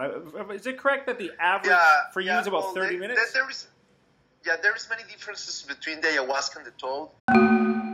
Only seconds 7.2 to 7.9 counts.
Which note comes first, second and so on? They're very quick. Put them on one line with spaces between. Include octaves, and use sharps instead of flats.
A#3 A3 F#4